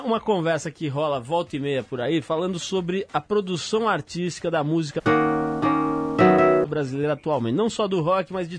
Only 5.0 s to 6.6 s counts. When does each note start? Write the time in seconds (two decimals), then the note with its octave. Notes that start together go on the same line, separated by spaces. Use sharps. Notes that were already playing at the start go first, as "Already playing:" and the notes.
5.06 D#3 A#3 C#4 F#5
5.62 D#3 A#3 C#4
6.18 D#3 F#3 B3 E5
6.38 E5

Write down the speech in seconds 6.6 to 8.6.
brasileira atualmente. Não só do rock, mas de